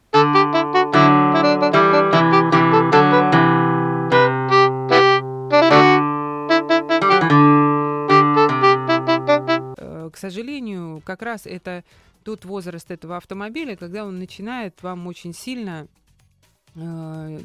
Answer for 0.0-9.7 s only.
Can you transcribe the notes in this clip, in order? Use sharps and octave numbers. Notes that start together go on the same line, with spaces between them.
D3 A4
G4
E4
F#4
D3 F#3 E4
E4
D4
D4
E3 G3 E4
D4
C3 E3 E4
G4
C3 E3 G4
A4
D3 F#3 A4
B4
C3 E3
C3 B4
G4
B3 E4 G4
D4
E4
D3 A3 D4 F#4
E4
E4
E4
G3
F#3 G4
E3
D3
D3 G4
A4
C3
G4
E4
E4
D4
E4